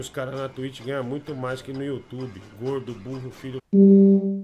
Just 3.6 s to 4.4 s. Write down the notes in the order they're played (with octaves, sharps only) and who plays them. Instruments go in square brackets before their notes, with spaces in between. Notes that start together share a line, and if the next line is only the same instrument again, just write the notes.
[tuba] G3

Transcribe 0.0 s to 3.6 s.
os caras na Twitch ganham muito mais que no YouTube. Gordo, burro, filho